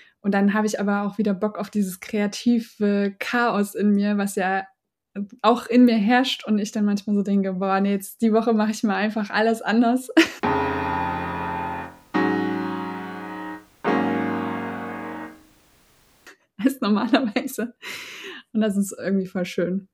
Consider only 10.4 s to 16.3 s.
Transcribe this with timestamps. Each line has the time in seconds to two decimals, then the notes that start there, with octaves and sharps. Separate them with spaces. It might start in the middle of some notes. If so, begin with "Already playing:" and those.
10.43 F1 F2 C#3
12.14 G#2 F#3 C#4
13.84 G#1 G#2 F#3 A#3 C#4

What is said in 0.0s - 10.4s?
Und dann habe ich aber auch wieder Bock auf dieses kreative Chaos in mir, was ja auch in mir herrscht und ich dann manchmal so denke, boah, nee, jetzt die Woche mache ich mal einfach alles anders